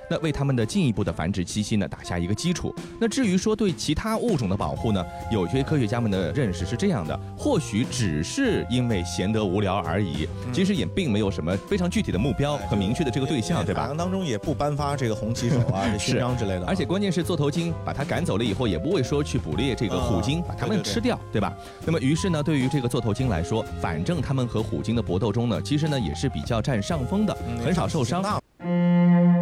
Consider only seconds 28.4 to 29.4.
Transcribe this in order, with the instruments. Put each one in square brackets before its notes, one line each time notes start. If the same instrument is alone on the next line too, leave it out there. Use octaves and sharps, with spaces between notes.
[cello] F3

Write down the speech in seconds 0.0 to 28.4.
那为它们的进一步的繁殖栖息呢打下一个基础。那至于说对其他物种的保护呢，有些科学家们的认识是这样的：或许只是因为闲得无聊而已，其实也并没有什么非常具体的目标和明确的这个对象，对吧？海洋当中也不颁发这个红旗手啊、勋章之类的。而且关键是座头鲸把它赶走了以后，也不会说去捕猎这个虎鲸，把它们吃掉，对吧？那么于是呢，对于这个座头鲸来说，反正它们和虎鲸的搏斗中呢，其实呢也是比较占上风的，很少受伤，